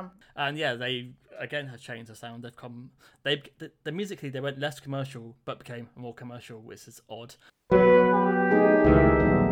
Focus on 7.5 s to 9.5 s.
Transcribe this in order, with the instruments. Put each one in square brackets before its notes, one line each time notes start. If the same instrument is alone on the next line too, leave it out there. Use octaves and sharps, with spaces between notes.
[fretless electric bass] F#3 B3 [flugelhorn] B4
[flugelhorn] G4
[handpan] A3 D#4 G#4
[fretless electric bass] C#2 D#3 E3 [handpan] A3 E5
[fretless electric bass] A#1 D#2 [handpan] F#3 G3 B3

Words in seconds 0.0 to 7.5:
and yeah, they again have changed the sound. They've come, they the, the musically they went less commercial, but became more commercial, which is odd.